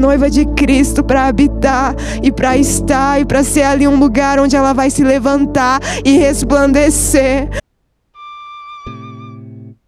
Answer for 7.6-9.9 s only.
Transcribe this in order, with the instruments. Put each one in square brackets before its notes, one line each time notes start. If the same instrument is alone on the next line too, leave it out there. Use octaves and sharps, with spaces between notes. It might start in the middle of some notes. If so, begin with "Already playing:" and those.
[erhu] D6
[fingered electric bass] A2 C3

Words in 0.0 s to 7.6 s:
noiva de Cristo, para habitar e para estar e para ser ali um lugar onde ela vai se levantar e resplandecer.